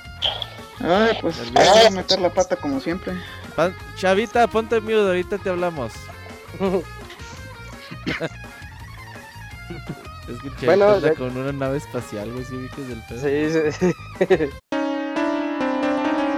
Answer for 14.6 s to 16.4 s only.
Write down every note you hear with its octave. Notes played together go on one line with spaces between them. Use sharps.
C#4 D#4
D4 E4
C4 D4
C4 D4
D4
C#4 D#4
C#4